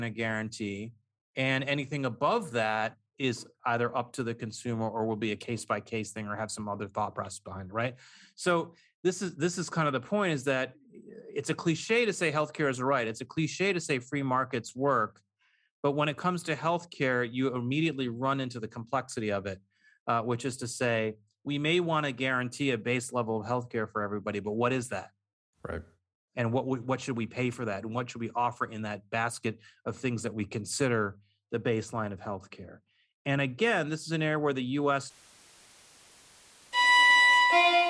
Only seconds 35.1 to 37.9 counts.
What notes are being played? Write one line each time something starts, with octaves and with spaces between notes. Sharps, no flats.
B5
F4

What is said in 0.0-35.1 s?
to guarantee. And anything above that is either up to the consumer or will be a case by case thing or have some other thought process behind it, right? So this is this is kind of the point is that it's a cliche to say healthcare is a right. It's a cliche to say free markets work, but when it comes to healthcare, you immediately run into the complexity of it, uh, which is to say, we may want to guarantee a base level of healthcare for everybody, but what is that? Right. And what what should we pay for that? And what should we offer in that basket of things that we consider the baseline of healthcare? And again, this is an area where the U.S.